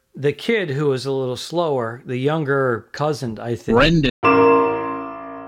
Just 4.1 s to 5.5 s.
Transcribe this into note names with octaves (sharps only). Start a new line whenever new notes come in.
A1 A#4 C6 D6 E7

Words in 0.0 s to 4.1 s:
The kid who was a little slower, the younger cousin, I think, Brendan.